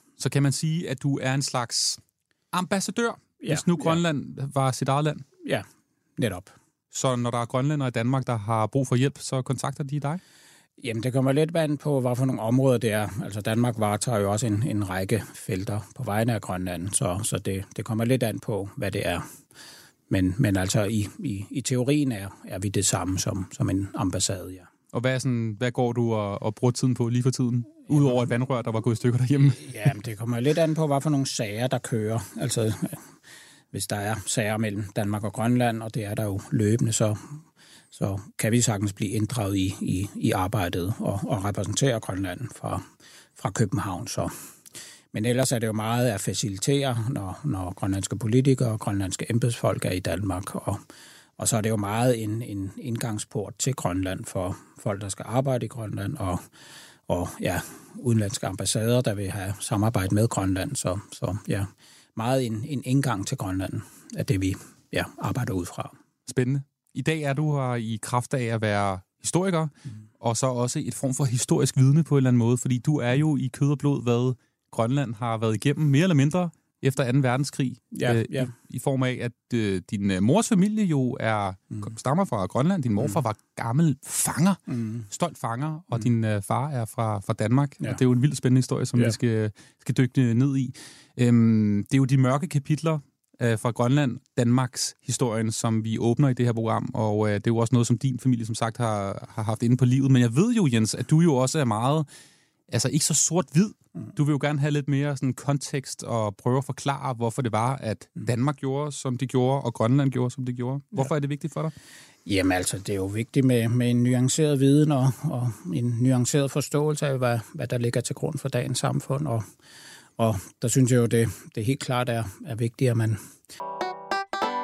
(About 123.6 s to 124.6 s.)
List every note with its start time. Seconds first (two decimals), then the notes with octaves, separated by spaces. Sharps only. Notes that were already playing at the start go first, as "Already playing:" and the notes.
Already playing: E3 G3 C#4
123.81 F#4
124.11 G4
124.33 G4
124.42 G3 B3 D4 A4